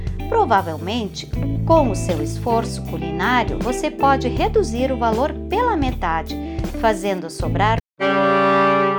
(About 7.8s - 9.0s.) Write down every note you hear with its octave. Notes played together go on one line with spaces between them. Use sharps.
C#3 G3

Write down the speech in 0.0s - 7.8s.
Provavelmente, com o seu esforço culinário, você pode reduzir o valor pela metade, fazendo sobrar